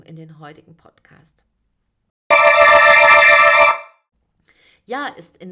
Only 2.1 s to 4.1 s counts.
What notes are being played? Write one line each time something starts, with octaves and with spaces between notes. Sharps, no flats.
D5 E5 A5 A#5 C6 D6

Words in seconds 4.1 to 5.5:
Ja ist in